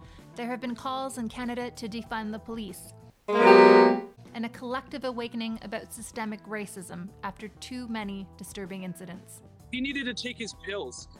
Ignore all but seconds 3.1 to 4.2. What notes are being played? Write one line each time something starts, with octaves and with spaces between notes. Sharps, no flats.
F#3 G#3 A#3 B3 G4